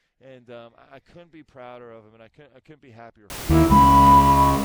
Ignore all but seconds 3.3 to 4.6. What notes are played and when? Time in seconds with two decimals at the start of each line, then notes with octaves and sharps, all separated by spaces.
3.49 D#2 E4
3.70 C#2 G#3 B5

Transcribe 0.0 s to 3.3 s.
And um, I couldn't be prouder of them, and I couldn't I couldn't be happier